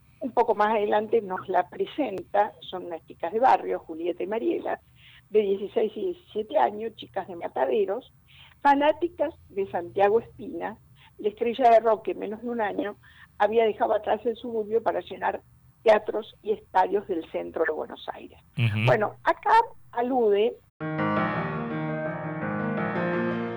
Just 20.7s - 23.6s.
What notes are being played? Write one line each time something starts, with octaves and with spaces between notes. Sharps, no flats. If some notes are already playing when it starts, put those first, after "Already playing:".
D#3
G#2
A#1
D#2
A#3
D#3
D#4
A#1
D#3
G#2
A#3
A#1
F3
A#2
A#3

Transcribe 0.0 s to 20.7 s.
un poco más adelante nos la presenta, son unas chicas de barrio, Julieta y Mariela, de 16 y 17 años, chicas de mataderos, fanáticas de Santiago Espina, la estrella de rock en menos de un año había dejado atrás el suburbio para llenar teatros y estadios del centro de Buenos Aires. Bueno, acá alude,